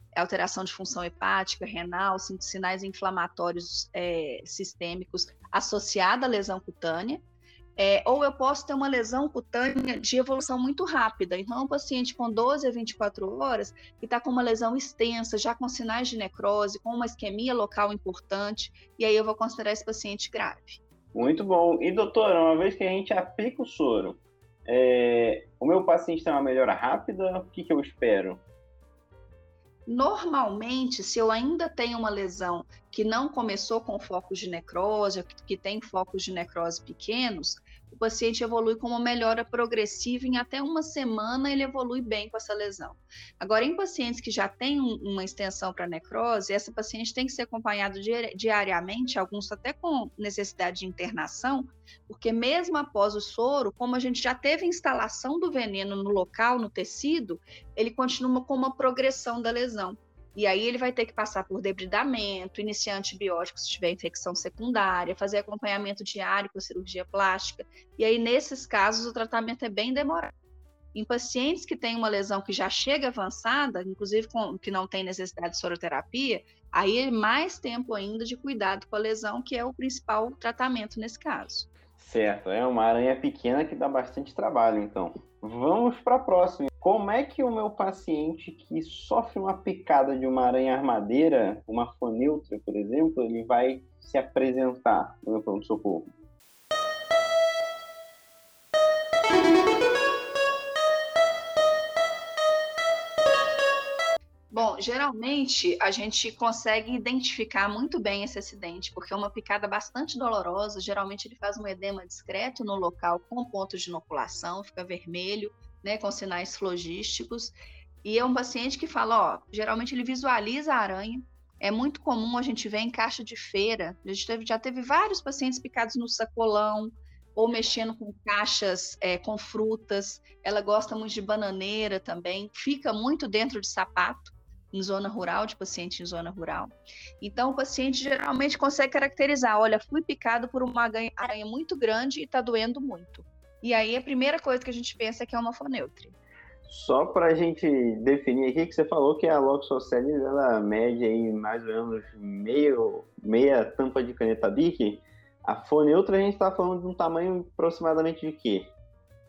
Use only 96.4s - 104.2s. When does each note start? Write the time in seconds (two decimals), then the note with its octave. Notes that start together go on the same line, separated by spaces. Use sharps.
96.71 D#5
97.11 E5
98.74 D#5
99.13 E5
99.24 A4
99.30 E4
99.33 F#4
99.45 E4
99.55 F#4
99.67 A4
99.81 B4
99.95 C#5
100.35 C#5
100.76 D#5
101.16 E5
101.57 D#5
101.97 E5
102.37 D#5
102.78 E5
103.18 D#5
103.26 C#5
103.33 D#5
103.59 C#5
103.99 E5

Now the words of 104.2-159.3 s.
Bom, geralmente a gente consegue identificar muito bem esse acidente, porque é uma picada bastante dolorosa. Geralmente ele faz um edema discreto no local com pontos de inoculação, fica vermelho, né, com sinais flogísticos. E é um paciente que fala, ó, geralmente ele visualiza a aranha, é muito comum a gente ver em caixa de feira. A gente teve, já teve vários pacientes picados no sacolão ou mexendo com caixas é, com frutas. Ela gosta muito de bananeira também. Fica muito dentro de sapato em zona rural, de paciente em zona rural. Então, o paciente geralmente consegue caracterizar: olha, fui picado por uma aranha muito grande e está doendo muito. E aí, a primeira coisa que a gente pensa é que é uma foneutre. Só para a gente definir aqui, que você falou que a Loxocelis, ela mede aí mais ou menos meio, meia tampa de caneta Bic. A Foneutra a gente está falando de um tamanho aproximadamente de quê?